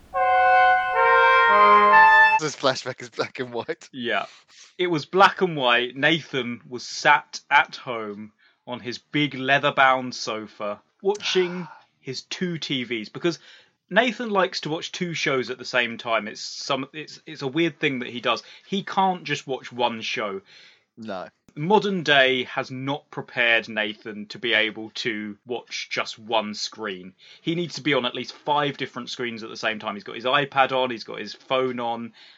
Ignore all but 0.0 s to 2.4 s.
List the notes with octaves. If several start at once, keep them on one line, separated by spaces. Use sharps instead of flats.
C5 F#5
A#4 C5
G#3 C6
A5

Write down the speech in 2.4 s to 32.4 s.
This flashback is black and white. Yeah. It was black and white. Nathan was sat at home on his big leather bound sofa watching his two TVs because Nathan likes to watch two shows at the same time. It's some it's it's a weird thing that he does. He can't just watch one show. No. Modern day has not prepared Nathan to be able to watch just one screen. He needs to be on at least five different screens at the same time. He's got his iPad on, he's got his phone on,